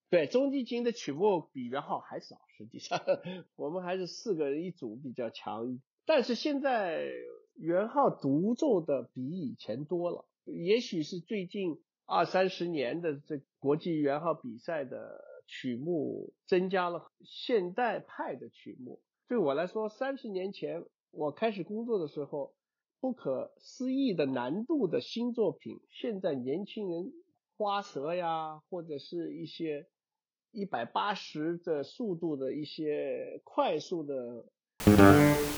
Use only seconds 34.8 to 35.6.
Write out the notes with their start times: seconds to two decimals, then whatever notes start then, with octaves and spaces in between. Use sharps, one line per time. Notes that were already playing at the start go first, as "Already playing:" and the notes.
34.87 G#2
34.98 G2
35.10 D3